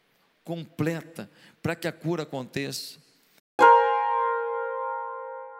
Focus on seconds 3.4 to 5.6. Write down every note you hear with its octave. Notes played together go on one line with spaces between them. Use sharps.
A#4 C5 G#5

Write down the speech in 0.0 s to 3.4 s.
completa, para que a cura aconteça.